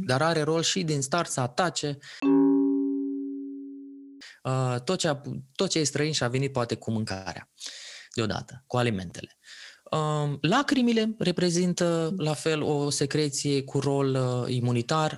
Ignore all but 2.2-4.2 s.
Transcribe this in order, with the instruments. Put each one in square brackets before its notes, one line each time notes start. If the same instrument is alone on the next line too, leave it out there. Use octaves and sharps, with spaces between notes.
[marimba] C#4 G4